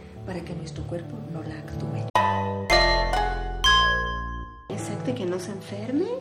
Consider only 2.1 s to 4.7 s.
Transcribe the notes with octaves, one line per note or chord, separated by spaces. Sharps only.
G2 D#5 A5 B5
F1 A3 F4 D5 D#5 C7
G#4 F#5
A#1 C6 G#6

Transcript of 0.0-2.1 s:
para que nuestro cuerpo no la actúe.